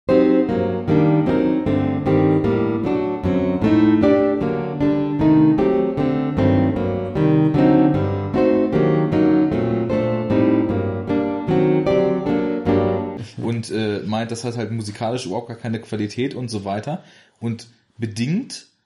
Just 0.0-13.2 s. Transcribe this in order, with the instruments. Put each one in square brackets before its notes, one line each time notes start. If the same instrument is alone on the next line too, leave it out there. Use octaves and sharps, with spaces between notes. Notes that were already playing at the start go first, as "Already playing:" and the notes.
[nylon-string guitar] F#3 C4 D#4 G4 C5
G2 F#3 A#3
D#3 G3 A#3 D4
F#3 C4 D#4 G4 A#4
G2 D3 A3 C4
G2 D#3 G3 C4 G4
A2 G3 A#3
F#3 A3 D4 F#4
F#2 D3 F#3 C4
A2 A3 D#4
A3 D4 G4 D5
D3 F#3 A#3
D3 G3 D4
C3 D#3 A3 D#4
F#3 A3 C4 G4
D3 A3 C4
G2 D#3 F#3 A3 C4
G2 F#3 A#3
C3 D#3 G3
D3 F#3 C4 D#4
G2 D3 G3
A3 C4 D#4 F#4 C5
D#3 F#3 A#3 D4 G4
F#2 D3 F#3 A#3 D#4
A#2 F#3 A3 C4
A#2 A3 D4 A4 C5
A2 G3 C4 D#4
G2 F#3 A#3
G3 A#3 D4
F#2 D#3 F#3 C4 F#4
D3 F#3 C4 G4 D5
F#3 A#3 D4 A4
G2 F#3 A#3 D4 G4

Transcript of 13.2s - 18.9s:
und äh, meint, das hat halt musikalisch überhaupt gar keine Qualität und so weiter. Und bedingt